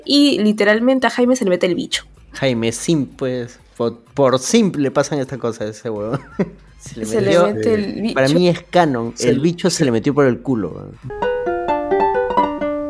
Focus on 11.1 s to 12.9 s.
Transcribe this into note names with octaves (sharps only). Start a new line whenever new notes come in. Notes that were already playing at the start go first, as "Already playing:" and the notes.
Already playing: G#4
B4 A#5
F4
D4 A5
G4
A5
B4
A#5
D4 B5
A#5
D4